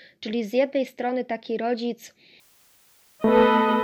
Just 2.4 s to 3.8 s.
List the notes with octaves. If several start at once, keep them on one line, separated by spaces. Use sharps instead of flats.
A3 B3 A4 B4 D#5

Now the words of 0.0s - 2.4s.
Czyli z jednej strony taki rodzic